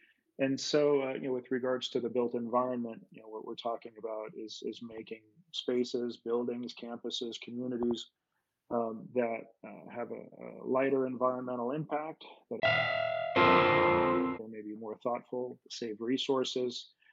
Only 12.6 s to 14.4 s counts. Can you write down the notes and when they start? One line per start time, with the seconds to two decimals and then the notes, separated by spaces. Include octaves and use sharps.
12.63 E5 F5
13.36 C4 F4 A4 A#4 C5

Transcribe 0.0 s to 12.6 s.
And so, uh, you know, with regards to the built environment, you know, what we're talking about is is making spaces, buildings, campuses, communities um, that uh, have a, a, lighter environmental impact, that